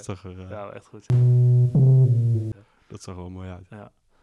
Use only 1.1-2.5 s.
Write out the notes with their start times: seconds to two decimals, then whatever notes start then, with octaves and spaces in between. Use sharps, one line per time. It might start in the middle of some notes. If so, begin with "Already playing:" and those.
Already playing: B2
1.75 C3
2.04 A#2
2.34 A2